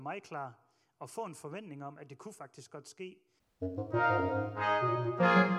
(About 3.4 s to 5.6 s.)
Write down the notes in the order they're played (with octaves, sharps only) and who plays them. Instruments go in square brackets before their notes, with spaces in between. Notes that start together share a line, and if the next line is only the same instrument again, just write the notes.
[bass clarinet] F#2
G#2
[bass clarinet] A#2 [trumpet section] D#4 A#4 F5
[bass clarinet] G#2
F#2
G#2
[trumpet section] G#3 D#4 G#4 D#5
[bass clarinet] B2
A#2
B2
A#2
[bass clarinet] F3 [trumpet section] A#3 F4 G#4
[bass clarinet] F#3